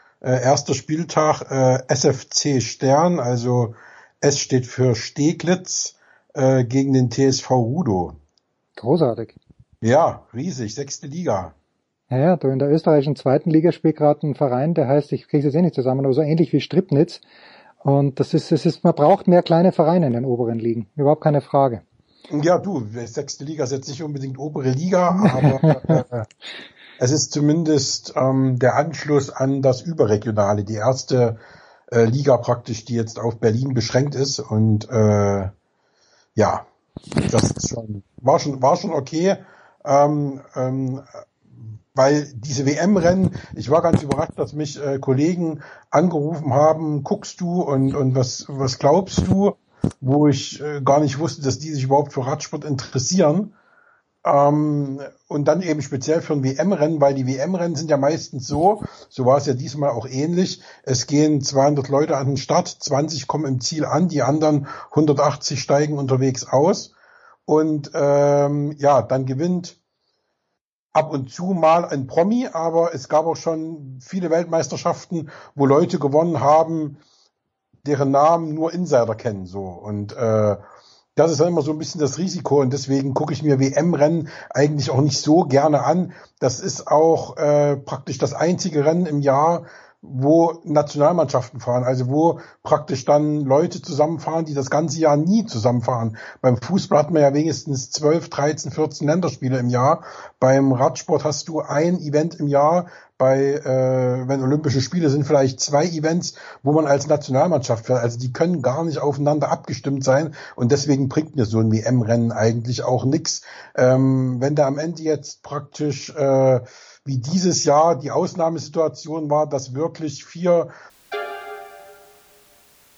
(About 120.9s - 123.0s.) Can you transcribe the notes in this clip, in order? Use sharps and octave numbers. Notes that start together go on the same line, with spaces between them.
G#4 D5 F5 G5